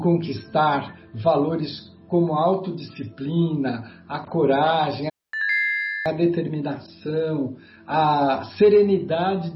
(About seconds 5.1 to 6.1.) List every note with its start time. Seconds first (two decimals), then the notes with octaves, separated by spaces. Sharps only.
5.33 A6
5.41 G#6
5.49 C7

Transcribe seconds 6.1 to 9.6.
a determinação, a serenidade